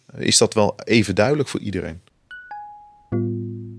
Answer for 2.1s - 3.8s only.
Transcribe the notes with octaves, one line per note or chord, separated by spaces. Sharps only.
F#6
G#5
A2 G3 B3 F4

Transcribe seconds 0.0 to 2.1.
Is dat wel even duidelijk voor iedereen?